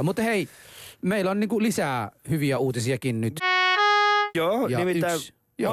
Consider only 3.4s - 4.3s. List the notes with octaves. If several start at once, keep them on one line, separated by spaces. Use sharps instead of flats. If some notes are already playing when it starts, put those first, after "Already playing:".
Already playing: F#4
G#4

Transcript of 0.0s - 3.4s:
Mutta hei, meillä on niinku lisää hyviä uutisiakin nyt.